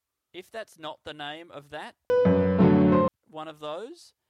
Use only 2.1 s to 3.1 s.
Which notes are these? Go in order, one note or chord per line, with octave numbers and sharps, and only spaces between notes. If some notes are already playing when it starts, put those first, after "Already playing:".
Already playing: B4
F#2
D3 F#3 A3
C5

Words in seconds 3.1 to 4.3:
one of those,